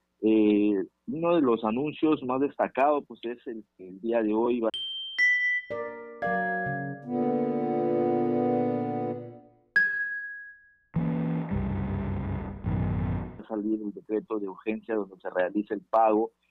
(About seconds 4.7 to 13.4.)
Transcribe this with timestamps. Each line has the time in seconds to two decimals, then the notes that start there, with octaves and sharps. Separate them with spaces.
4.74 G7
5.19 B6
5.71 A#4 D5
6.22 F#3 A#4 D5 F5 G#6
6.66 C#3
7.05 A#2 D3 B3
9.76 G#6
10.96 E3 A#3 C#4
11.51 F#1 C2 G2 G3
12.64 A1 F#2 B2 D#3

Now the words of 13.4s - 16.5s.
a salir el decreto de urgencia donde se realiza el pago